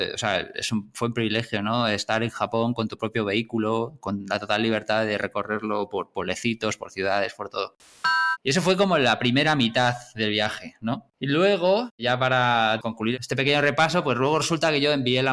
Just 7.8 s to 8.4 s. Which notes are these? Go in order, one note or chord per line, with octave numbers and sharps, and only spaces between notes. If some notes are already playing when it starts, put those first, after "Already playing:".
B5 E6 G6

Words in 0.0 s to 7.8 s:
Eh, o sea, es fue un privilegio, ¿no? Estar en Japón con tu propio vehículo, con la total libertad de recorrerlo por pueblecitos, por ciudades, por todo.